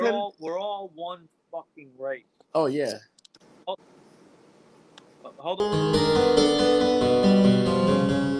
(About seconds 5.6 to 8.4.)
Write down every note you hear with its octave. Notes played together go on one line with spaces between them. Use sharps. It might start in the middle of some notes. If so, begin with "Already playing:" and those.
Already playing: G#3
D#3
D4 A#4
B3
D4 A4
B3
B3
B2
G3
B2
F3
C#3
C#3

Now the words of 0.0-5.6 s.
Brooklyn? all we're all one fucking race. Oh yeah. Oh, but Hold